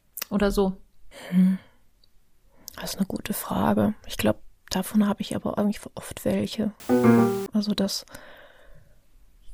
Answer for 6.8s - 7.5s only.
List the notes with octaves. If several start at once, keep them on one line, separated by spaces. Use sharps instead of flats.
B2 B3
A#2 A#3
G3